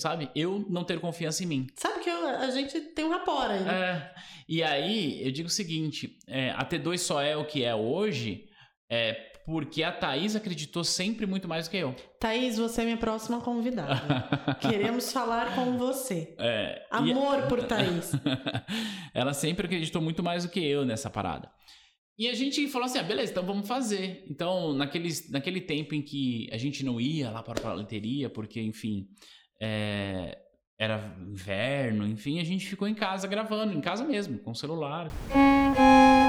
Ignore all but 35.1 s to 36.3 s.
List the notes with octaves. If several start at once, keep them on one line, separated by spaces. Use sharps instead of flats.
C#4
C4 G#5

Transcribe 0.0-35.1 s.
sabe? Eu não ter confiança em mim. Sabe que eu, a gente tem um rapport aí. É, e aí, eu digo o seguinte: é, a T2 só é o que é hoje. É, porque a Thaís acreditou sempre muito mais do que eu. Thaís, você é minha próxima convidada. Queremos falar com você. É, Amor por Thaís. Ela sempre acreditou muito mais do que eu nessa parada. E a gente falou assim: ah, beleza, então vamos fazer. Então, naquele, naquele tempo em que a gente não ia lá para a paleteria, porque, enfim, é, era inverno, enfim, a gente ficou em casa gravando, em casa mesmo, com celular e